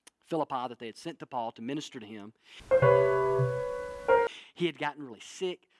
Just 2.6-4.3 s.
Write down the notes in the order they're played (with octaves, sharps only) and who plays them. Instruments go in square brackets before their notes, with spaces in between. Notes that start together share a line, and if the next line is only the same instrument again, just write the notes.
[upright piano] C5
[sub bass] C3 [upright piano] B4 C#5
[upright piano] A#4 C5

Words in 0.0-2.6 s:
Philippi that they had sent to Paul to minister to him.